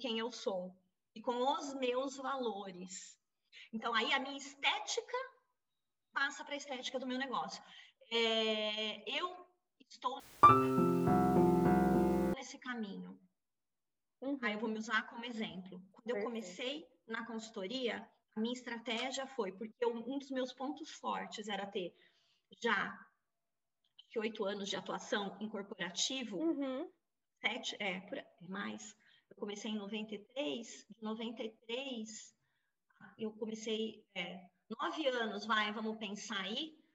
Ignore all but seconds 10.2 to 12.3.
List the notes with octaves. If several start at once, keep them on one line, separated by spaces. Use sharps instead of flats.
D6
C3 E6
F3
C2
F3
C2
F3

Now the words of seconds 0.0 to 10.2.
quem eu sou e com os meus valores. Então, aí a minha estética passa para a estética do meu negócio. É, eu estou